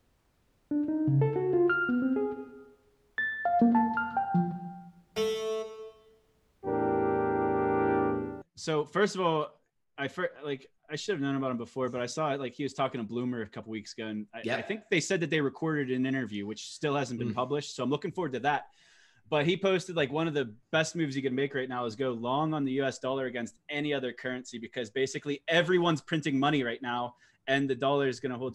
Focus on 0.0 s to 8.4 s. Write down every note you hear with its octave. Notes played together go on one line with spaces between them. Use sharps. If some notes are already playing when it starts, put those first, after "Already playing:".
D4
D#4
C#3
A4
F#4
F4
F6
B3
C4
G#4
A6
F5
A#3
A5
F6
G5
F3
A3
E2 A2 D4 G4 A#4